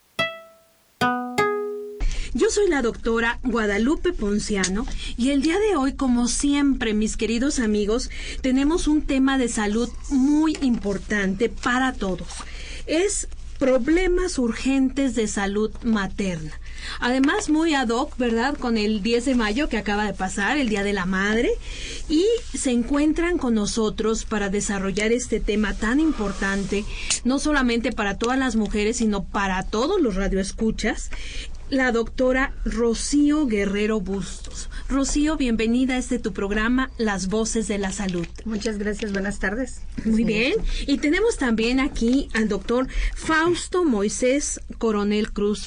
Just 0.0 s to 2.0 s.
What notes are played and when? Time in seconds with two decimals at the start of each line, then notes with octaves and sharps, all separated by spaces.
0.19 E5
1.01 B3
1.38 G#4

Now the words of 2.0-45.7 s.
Yo soy la doctora Guadalupe Ponciano y el día de hoy, como siempre, mis queridos amigos, tenemos un tema de salud muy importante para todos. Es problemas urgentes de salud materna. Además, muy ad hoc, ¿verdad? Con el 10 de mayo que acaba de pasar, el Día de la Madre, y se encuentran con nosotros para desarrollar este tema tan importante, no solamente para todas las mujeres, sino para todos los radioescuchas, la doctora Rocío Guerrero Bustos. Rocío, bienvenida a este tu programa, Las Voces de la Salud. Muchas gracias, buenas tardes. Muy bien. Y tenemos también aquí al doctor Fausto Moisés Coronel Cruz.